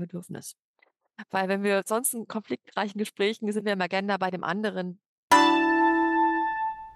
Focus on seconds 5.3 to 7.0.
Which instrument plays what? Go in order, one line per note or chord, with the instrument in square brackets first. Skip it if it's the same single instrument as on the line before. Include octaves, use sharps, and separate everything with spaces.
[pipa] F#3 D4 B5 [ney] E4 [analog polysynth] A5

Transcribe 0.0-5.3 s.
Bedürfnis. Weil wenn wir sonst in konfliktreichen Gesprächen sind wir im Agenda bei dem anderen,